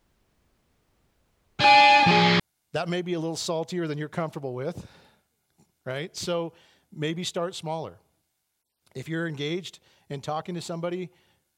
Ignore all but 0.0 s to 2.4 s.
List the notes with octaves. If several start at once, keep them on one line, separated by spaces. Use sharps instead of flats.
D4 G#5
F3 G#4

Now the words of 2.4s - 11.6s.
that may be a little saltier than you're comfortable with, right? So maybe start smaller. If you're engaged in talking to somebody,